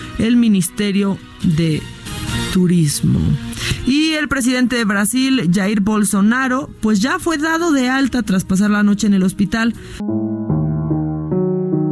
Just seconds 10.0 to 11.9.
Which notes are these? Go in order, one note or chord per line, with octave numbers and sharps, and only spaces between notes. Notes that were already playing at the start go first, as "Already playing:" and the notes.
Already playing: G#3
A2
D#2
D#3
F#3
D#3